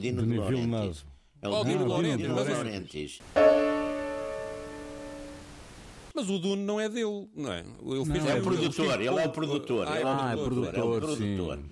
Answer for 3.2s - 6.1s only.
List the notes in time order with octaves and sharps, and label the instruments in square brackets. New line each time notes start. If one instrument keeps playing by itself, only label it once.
[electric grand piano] D4 A4 [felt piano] C#5 D#5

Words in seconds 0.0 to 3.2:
Dino de Laurentiis. É o Dino Laurentiis.